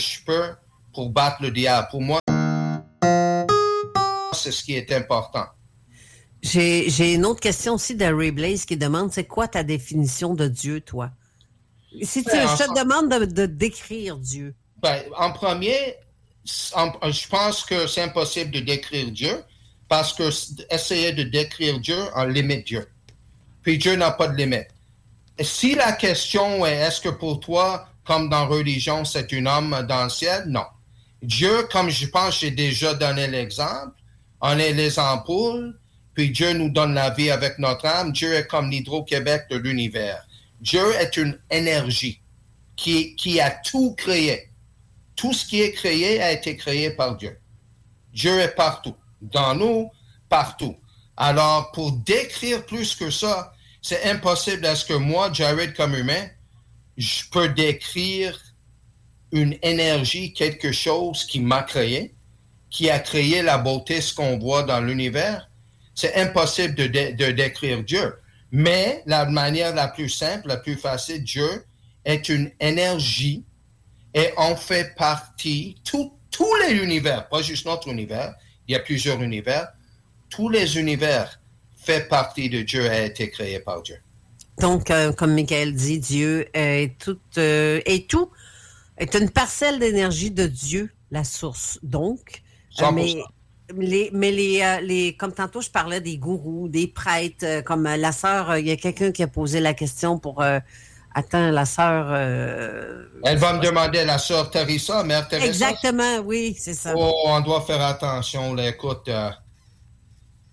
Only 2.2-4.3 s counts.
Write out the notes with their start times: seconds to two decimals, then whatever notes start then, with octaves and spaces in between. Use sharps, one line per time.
2.28 D#2
3.03 F3
3.49 G#4
3.96 G4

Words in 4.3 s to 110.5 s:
c'est ce qui est important. J'ai une autre question aussi de Ray Blaze qui demande c'est quoi ta définition de Dieu, toi? Si tu, je te demande de décrire Dieu. Ben, en premier, je pense que c'est impossible de décrire Dieu parce que essayer de décrire Dieu en limite Dieu. Puis Dieu n'a pas de limite. si la question est est-ce que pour toi, comme dans religion, c'est un homme dans le ciel? Non. Dieu, comme je pense, j'ai déjà donné l'exemple, on est les ampoules puis Dieu nous donne la vie avec notre âme. Dieu est comme l'Hydro-Québec de l'univers. Dieu est une énergie qui, qui a tout créé. Tout ce qui est créé a été créé par Dieu. Dieu est partout, dans nous, partout. Alors, pour décrire plus que ça, c'est impossible à ce que moi, Jared, comme humain, je peux décrire une énergie, quelque chose qui m'a créé, qui a créé la beauté, ce qu'on voit dans l'univers. C'est impossible de, de, décrire Dieu. Mais la manière la plus simple, la plus facile, Dieu est une énergie et on fait partie, tous les univers, pas juste notre univers, il y a plusieurs univers, tous les univers fait partie de Dieu a été créé par Dieu. Donc, euh, comme Michael dit, Dieu est tout, euh, est tout, est une parcelle d'énergie de Dieu, la source. Donc, euh, mais les, mais les, les, comme tantôt je parlais des gourous, des prêtres, comme la sœur, il y a quelqu'un qui a posé la question pour Attends, la sœur. Elle va me demander la sœur Teresa, mère Teresa. Exactement, oui, c'est ça. Oh, on doit faire attention. Là, écoute,